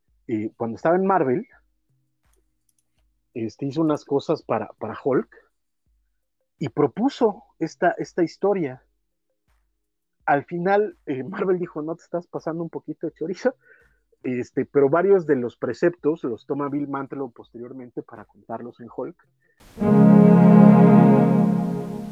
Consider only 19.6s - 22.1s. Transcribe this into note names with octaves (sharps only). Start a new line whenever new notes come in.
C#3 F3 G#3 A#3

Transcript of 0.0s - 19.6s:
eh, cuando estaba en Marvel, este, hizo unas cosas para, para Hulk y propuso esta, esta historia. Al final, eh, Marvel dijo, no te estás pasando un poquito de chorizo, este, pero varios de los preceptos los toma Bill Mantlo posteriormente para contarlos en Hulk,